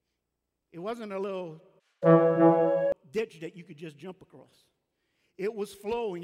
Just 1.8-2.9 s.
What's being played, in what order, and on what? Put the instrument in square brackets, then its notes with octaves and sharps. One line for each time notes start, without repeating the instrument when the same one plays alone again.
[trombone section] E3 [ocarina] C#5
[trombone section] E3